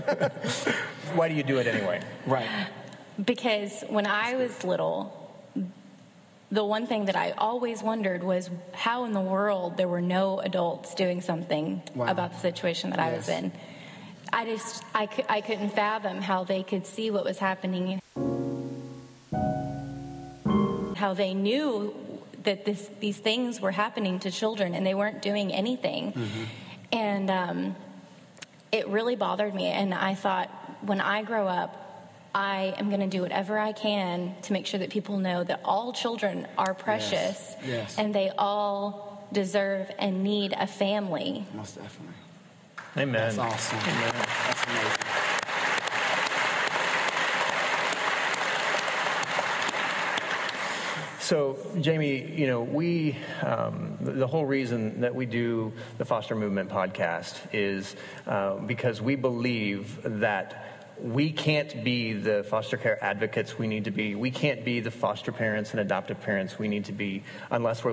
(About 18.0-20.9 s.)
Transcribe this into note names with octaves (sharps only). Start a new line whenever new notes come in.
C3 D#3 A#3 C#4 F4
A#1 C#3 D#5 F#5
B1 G3 A#4 C6 C#6 G7